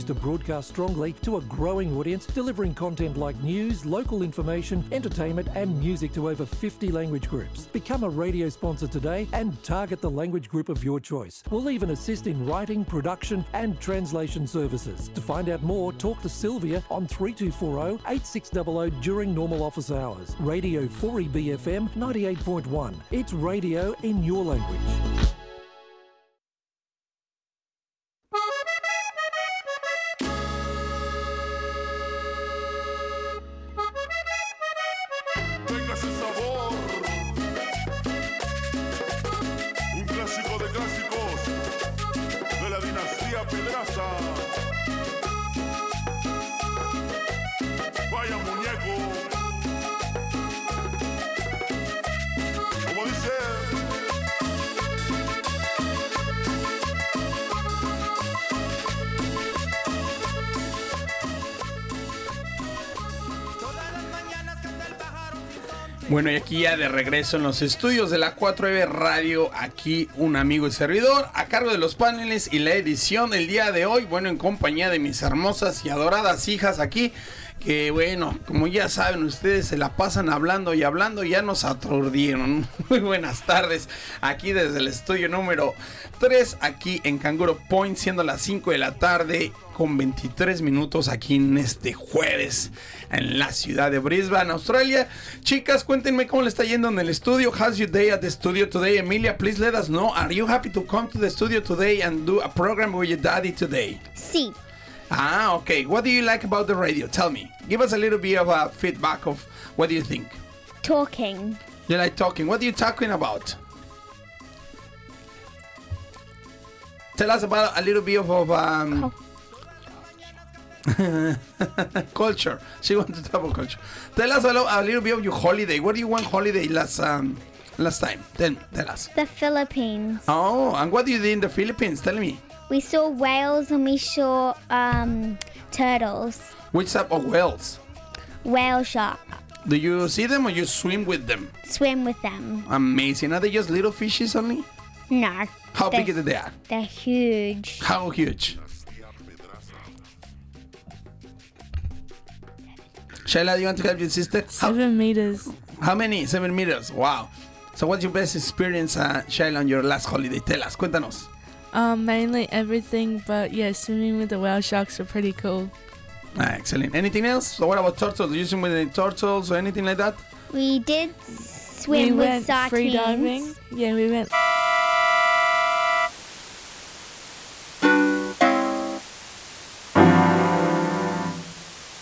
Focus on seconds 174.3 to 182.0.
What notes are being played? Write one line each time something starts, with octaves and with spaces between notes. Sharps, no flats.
E5 F5 B5 D6
G3 D4 F#4 B4
G#3 C4 E4 C#5 D#5 F5
G2 E3 F3 C4 F#4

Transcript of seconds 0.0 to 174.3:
to broadcast strongly to a growing audience, delivering content like news, local information, entertainment, and music to over 50 language groups. Become a radio sponsor today and target the language group of your choice. We'll even assist in writing, production, and translation services. To find out more, talk to Sylvia on 3240 8600 during normal office hours. Radio 4EB FM 98.1. It's radio in your language. Bueno, y aquí ya de regreso en los estudios de la 4EB Radio, aquí un amigo y servidor, a cargo de los paneles y la edición del día de hoy, bueno, en compañía de mis hermosas y adoradas hijas aquí, que bueno, como ya saben ustedes, se la pasan hablando y hablando, ya nos aturdieron. Muy buenas tardes, aquí desde el estudio número 3, aquí en Canguro Point, siendo las 5 de la tarde, con 23 minutos aquí en este jueves en la ciudad de Brisbane, Australia. Chicas, cuéntenme cómo le está yendo en el estudio. How's your day at the studio today? Emilia, please let us know. Are you happy to come to the studio today and do a program with your daddy today? Sí. Ah, okay. What do you like about the radio? Tell me. Give us a little bit of a feedback of what do you think? Talking. You like talking. What are you talking about? Tell us about a little bit of, of um, culture. She wants to talk about culture. Tell us a, lo- a little bit of your holiday. What do you want holiday last um last time? Tell, tell us. The Philippines. Oh, and what do you do in the Philippines? Tell me. We saw whales and we saw um, turtles. Which type of whales? Whale shark. Do you see them or you swim with them? Swim with them. Amazing. Are they just little fishes only? No. How they're, big are they? Are? They're huge. How huge? Shaila, do you want to help your sister? Seven meters. How many? Seven meters. Wow. So what's your best experience, uh, Shaila, on your last holiday? Tell us, cuéntanos. Um, mainly everything, but yeah, swimming with the whale sharks were pretty cool. Ah, excellent. Anything else? So what about turtles? Did you swim with any turtles or anything like that? We did swim we with went sardines. free diving. Yeah, we went